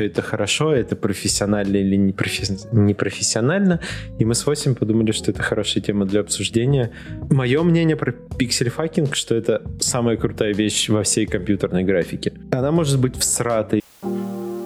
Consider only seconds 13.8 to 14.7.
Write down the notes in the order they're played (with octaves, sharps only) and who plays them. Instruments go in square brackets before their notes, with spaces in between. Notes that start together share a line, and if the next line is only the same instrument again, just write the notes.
[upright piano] A#2 G3